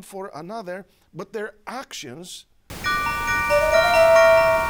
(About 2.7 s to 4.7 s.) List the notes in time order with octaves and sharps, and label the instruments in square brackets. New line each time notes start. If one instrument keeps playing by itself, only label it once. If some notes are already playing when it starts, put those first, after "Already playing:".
[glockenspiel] D6 F#6 A#6 D7
A#5
D6 F#6 A#6 D7
[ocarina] D5 [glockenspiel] A#5
[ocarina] D#5
[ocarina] E5 [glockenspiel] C#6 F6 A#6 D7
[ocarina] F5
[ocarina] E5 [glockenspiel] A#5
[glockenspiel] C#6 F6 A#6 D7
A#5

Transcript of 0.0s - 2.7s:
for another, but their actions